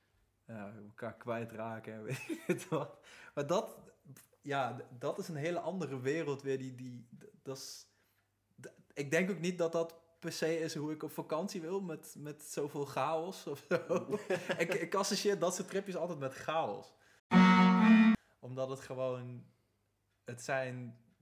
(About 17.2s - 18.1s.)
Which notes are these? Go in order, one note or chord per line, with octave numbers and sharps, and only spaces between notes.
F#3 A#3
A3 A#3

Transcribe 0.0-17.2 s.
Ja, elkaar kwijtraken en weet ik het wat. Maar dat, ja, dat is een hele andere wereld weer. Die, die, dat is, ik denk ook niet dat dat per se is hoe ik op vakantie wil, met, met zoveel chaos of zo. ik, ik associeer dat soort tripjes altijd met chaos.